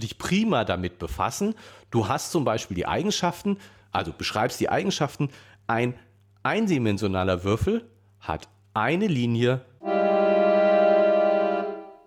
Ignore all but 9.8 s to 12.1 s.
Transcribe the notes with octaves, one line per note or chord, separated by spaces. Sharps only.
G3 G#3 E4 F4 G4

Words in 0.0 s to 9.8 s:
dich prima damit befassen. Du hast zum Beispiel die Eigenschaften, also beschreibst die Eigenschaften, ein eindimensionaler Würfel hat eine Linie,